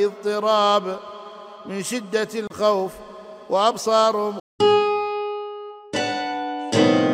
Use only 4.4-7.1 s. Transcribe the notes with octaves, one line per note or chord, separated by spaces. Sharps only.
G#4
D4 B4 F#5
A2 C3 D#3 F3 G3 B3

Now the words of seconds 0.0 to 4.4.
اضطراب من شدة الخوف وأبصارهم